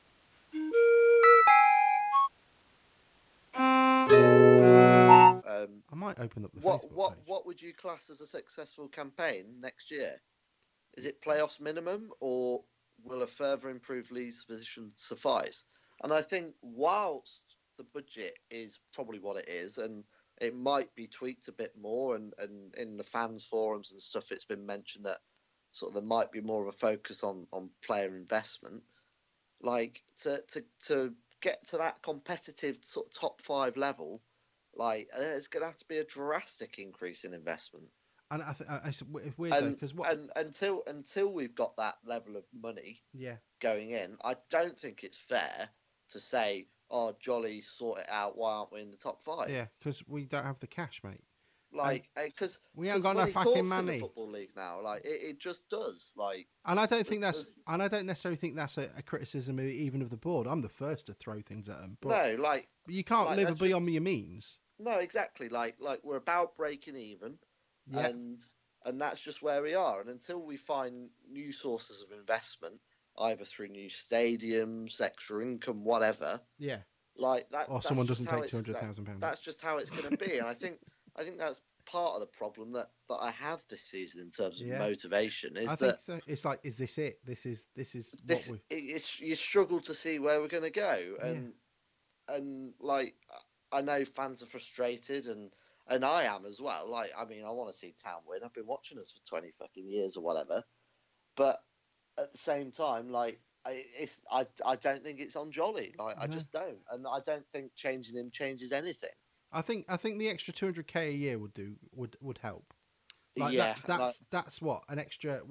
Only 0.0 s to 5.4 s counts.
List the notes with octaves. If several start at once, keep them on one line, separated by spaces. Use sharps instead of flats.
D#4
A#4
E6 B6
G5 G#5 C7
C#6
C4
B2 G#4 A4 D#5
F#3
A5 A#5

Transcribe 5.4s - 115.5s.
Um, I might open up the what Facebook what page. what would you class as a successful campaign next year? Is it playoffs minimum, or will a further improved Leeds position suffice? And I think whilst the budget is probably what it is, and it might be tweaked a bit more, and, and in the fans forums and stuff, it's been mentioned that sort of there might be more of a focus on on player investment. Like to to to get to that competitive sort of top five level, like uh, it's going to have to be a drastic increase in investment. And I, th- I, it's weird because what? and until until we've got that level of money yeah, going in, I don't think it's fair to say, "Oh, Jolley, sort it out. Why aren't we in the top five? yeah, because we don't have the cash, mate. Like, eh, because We ain't got no money fucking in money. the football league now. Like, it, it just does. Like, And I don't think that's, and I don't necessarily think that's a, a criticism even of the board. I'm the first to throw things at them, but, no, like you can't like, live beyond your means. no, exactly. Like, like we're about breaking even. Yeah, and and that's just where we are. And until we find new sources of investment, either through new stadiums, extra income, whatever, yeah. like that, Or someone doesn't take two hundred thousand pounds. That's just how it's going to be. and I think I think that's part of the problem that that I have this season in terms of Yeah. motivation is I that think so. It's like, is this it? This is this is this it's you struggle to see where we're going to go and and like I know fans are frustrated and and I am as well. Like I mean I want to see town win. I've been watching us for 20 fucking years or whatever. But at the same time like I, it's I, I don't think it's on Jolley. Like I just don't. And I don't think changing him changes anything I think I think the extra two hundred k a year would do would would help. Like yeah that, that's that's what an extra.